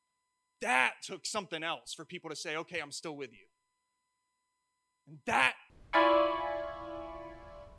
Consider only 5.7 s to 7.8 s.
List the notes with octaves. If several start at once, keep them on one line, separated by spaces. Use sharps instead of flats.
E4 F4 D5 G#5 B5 C#6